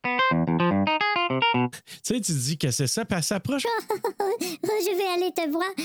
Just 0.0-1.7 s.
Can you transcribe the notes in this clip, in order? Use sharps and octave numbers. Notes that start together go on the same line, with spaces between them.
B3
C5
E2
E2
F3
G2
D#4
G#4
F4
C3
A#4
B2